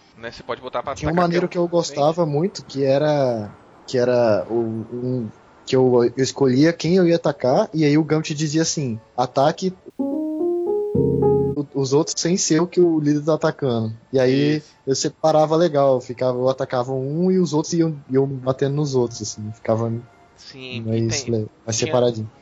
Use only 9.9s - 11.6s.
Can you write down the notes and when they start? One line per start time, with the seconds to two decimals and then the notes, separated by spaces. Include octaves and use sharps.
9.99 C#4
10.11 D#4
10.39 F4
10.66 G#4
10.94 F2 C#3 G#3 A#4
11.22 G#4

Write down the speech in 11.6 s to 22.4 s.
os outros sem ser o que o líder tá atacando. E aí Isso. eu separava legal, ficava, eu atacava um e os outros iam, iam batendo nos outros, assim, ficava Sim, mais, tem, mais tinha, separadinho.